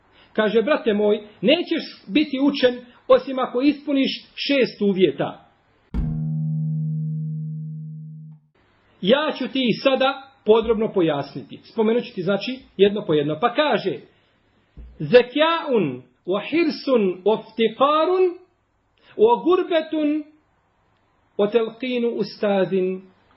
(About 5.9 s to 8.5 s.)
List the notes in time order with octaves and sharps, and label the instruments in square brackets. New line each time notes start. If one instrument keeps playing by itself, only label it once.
[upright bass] D#3 A#3